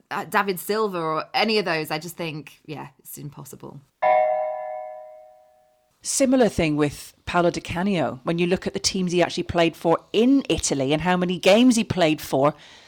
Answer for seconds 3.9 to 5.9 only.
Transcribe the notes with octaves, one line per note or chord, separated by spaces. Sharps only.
D#5 E5 F#5 G5 B5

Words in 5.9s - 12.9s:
Similar thing with Paolo Di Canio. When you look at the teams he actually played for in Italy and how many games he played for,